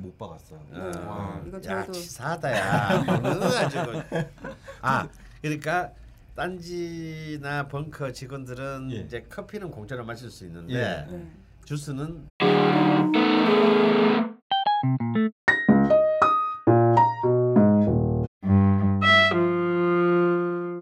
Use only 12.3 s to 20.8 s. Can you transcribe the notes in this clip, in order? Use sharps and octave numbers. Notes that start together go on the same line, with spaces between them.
D3 F#3 G#4
D#4
A3 B3
G#4
G5
G#5
C3
A#2
A3
A#6
C#2
D#5
D#6
A#2
A#5
B2
G#2
D#1
G2
E5
F3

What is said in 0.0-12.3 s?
못 박았어요. 네. 아, 이거 야 저희도- 치사하다야. 어느 가지고 아 그러니까 딴지나 벙커 직원들은 예. 이제 커피는 공짜로 마실 수 있는데 예. 네. 주스는